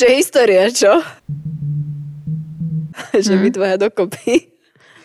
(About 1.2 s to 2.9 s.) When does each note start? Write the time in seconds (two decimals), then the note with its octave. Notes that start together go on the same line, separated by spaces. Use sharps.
1.29 D3
1.45 D#3
1.62 D3
2.27 D#3
2.60 E3
2.70 D#3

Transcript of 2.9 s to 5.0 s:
že Hm. my dvaja dokopy.